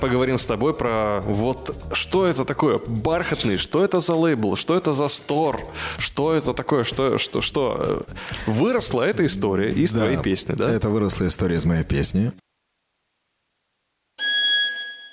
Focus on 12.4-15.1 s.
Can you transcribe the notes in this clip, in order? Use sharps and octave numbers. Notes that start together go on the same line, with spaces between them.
G#6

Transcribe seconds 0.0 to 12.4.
поговорим с тобой про вот что это такое бархатный, что это за лейбл, что это за стор, что это такое, что, что, что. Выросла эта история из твоей песни, да? Это выросла история из моей песни.